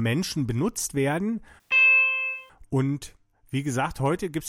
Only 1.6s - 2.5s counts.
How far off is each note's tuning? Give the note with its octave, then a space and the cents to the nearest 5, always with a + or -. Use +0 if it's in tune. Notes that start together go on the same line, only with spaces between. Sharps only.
C5 +0